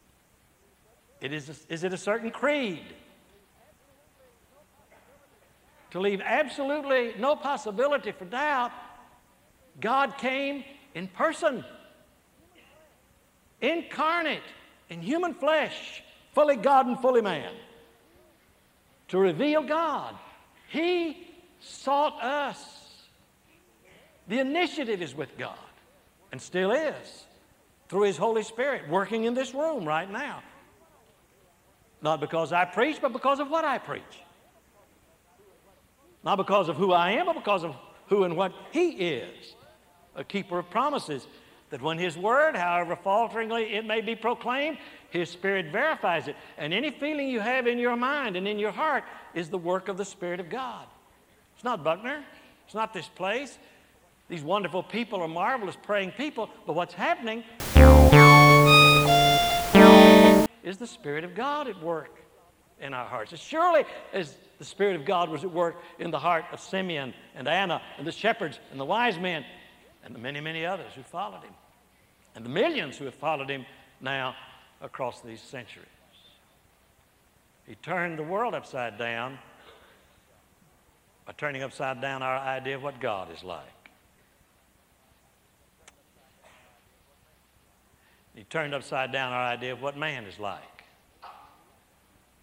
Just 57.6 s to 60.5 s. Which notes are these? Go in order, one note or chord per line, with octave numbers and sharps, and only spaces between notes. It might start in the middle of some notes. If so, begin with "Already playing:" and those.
D2 C4
D3 A4 C#6
D#6
F5
G3 A3 D#4